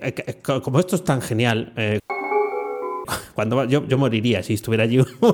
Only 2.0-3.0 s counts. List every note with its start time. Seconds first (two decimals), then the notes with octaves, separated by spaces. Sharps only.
2.10 G4 G5
2.20 D4 G5
2.31 G#4 G#5
2.52 B4
2.82 F#4